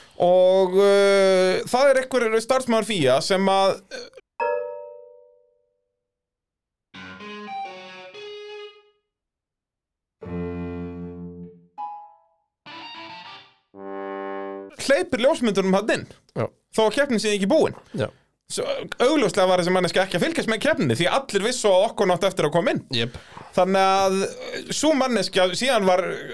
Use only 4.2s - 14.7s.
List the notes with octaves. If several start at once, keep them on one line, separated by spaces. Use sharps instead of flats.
A#4 B4 D5 A#5
F#2
G#3
G5
F#4 C#5
G#4
F2 F3 A4
E5 G#5 A5 B5
D4 E4
E2 A#5
A3 E4
F3
B1 G4
G2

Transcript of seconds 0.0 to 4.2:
og uh, það er einhver starfsmæður fía sem að uh,